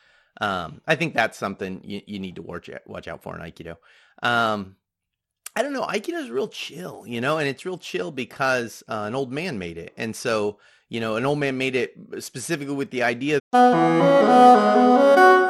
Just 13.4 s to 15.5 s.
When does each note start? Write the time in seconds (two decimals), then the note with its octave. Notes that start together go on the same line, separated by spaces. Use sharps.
13.54 B3
13.74 E3
14.01 C#4
14.22 G#3
14.28 B3
14.55 G#3
14.76 B3
14.96 C#4
15.17 F#4